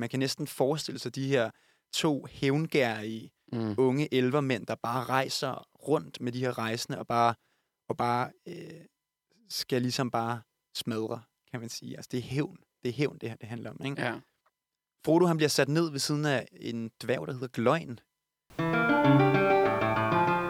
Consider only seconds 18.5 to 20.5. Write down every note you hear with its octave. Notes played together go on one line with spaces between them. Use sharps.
E3
A#3
D4
C#3
G4
G3
G4
A2
A2
A2
F3
F3